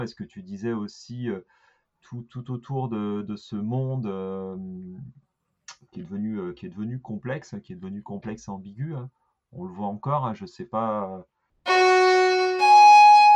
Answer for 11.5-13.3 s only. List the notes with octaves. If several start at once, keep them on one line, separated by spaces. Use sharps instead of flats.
F#4
G#5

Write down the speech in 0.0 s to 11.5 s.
Et ce que tu disais aussi euh, tout, tout, autour de, de ce monde euh, qui, est devenu, qui est devenu complexe, qui est devenu complexe et ambigu, hein? on le voit encore, hein, je ne sais pas